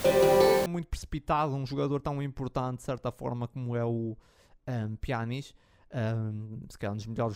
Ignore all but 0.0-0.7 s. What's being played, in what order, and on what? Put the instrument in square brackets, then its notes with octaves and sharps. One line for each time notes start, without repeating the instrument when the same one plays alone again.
[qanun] G3 [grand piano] C5
[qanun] G3
A4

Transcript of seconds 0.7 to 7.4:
muito precipitado um jogador tão importante, de certa forma, como é o, um, Pjanic, um, se calhar um dos melhores